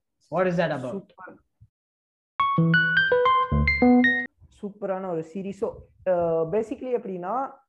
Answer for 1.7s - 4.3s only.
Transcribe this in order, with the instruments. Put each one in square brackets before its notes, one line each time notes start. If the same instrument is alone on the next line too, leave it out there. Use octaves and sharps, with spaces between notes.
[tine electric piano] C#6
E3
F#6
G6
B4
C6
D2
C7
B3
A#6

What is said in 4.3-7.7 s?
சூப்பரான ஒரு சீரிஸ் பேசிக்கலி uh, எப்படின்னா